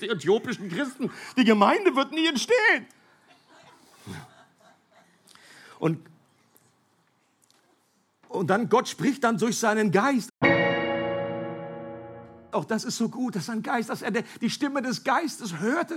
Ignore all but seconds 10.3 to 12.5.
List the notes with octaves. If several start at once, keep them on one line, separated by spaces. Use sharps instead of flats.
F1 A#2 E3 C#5 A#6 C#7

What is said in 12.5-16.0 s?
Auch das ist so gut, dass sein Geist, dass er die Stimme des Geistes hörte,